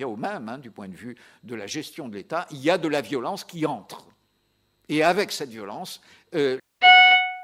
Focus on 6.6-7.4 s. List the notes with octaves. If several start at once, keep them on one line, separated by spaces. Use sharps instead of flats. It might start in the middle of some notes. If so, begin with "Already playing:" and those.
F#5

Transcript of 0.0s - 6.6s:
au même hein, du point de vue de la gestion de l'État, il y a de la violence qui entre. Et avec cette violence, euh,